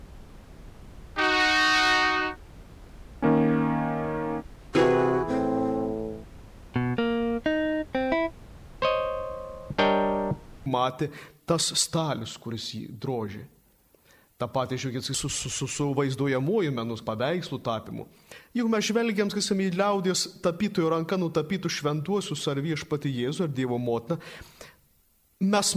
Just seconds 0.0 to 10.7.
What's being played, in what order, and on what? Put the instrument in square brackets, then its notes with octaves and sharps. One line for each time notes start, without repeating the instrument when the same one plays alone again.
[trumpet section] D#4 F#4
[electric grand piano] D#3 A#3 C#4
[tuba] C3 [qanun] E3 G#4 B4 [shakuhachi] F#4
[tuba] A2 [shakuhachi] C4
[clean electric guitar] B2
A#3
D#4
C4
E4
[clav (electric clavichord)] C5 C#5 D#5
G3 D4 A#4 C#5 D#5 G5